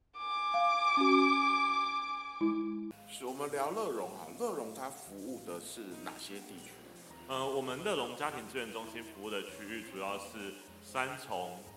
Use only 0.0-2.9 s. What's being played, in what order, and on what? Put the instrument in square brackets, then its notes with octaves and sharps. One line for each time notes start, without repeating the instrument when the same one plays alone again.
[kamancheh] G#5 D6
[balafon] F5
C#4 F#4
G#3 E4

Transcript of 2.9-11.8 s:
是我们聊乐融啊，乐融它服务的是哪些地区？呃，我们乐融家庭资源中心服务的区域主要是三重、